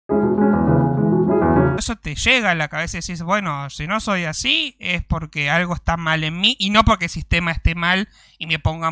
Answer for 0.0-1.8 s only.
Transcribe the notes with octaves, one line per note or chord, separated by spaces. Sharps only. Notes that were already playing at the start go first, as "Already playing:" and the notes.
G#3 C#4 E4 G#4
B2
G#3 C#4
E2
C#3 E3 B3
C#3
E3 G#3
B2
F#3 C#4 E4 G#4
E2
C#3 F#3 C#4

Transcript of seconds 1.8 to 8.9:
eso te llega a la cabeza y decís, bueno, si no soy así es porque algo está mal en mí y no porque el sistema esté mal y me ponga